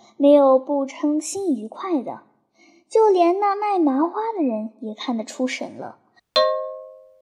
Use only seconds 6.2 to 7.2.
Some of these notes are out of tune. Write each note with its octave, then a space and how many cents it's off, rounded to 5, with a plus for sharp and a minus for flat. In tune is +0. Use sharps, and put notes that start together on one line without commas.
C5 +0 D#5 +0 C#6 -45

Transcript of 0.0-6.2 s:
没有不称心愉快的。就连那卖麻花的人也看得出神了。